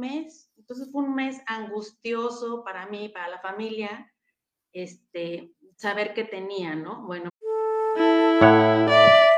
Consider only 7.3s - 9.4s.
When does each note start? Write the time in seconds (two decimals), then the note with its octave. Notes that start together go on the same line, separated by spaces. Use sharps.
7.43 A4
7.97 E4
8.41 A2 C#5 F#5
8.89 D5 E5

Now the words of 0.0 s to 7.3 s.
mes, entonces fue un mes angustioso para mí, para la familia, este, saber qué tenía, ¿no? Bueno,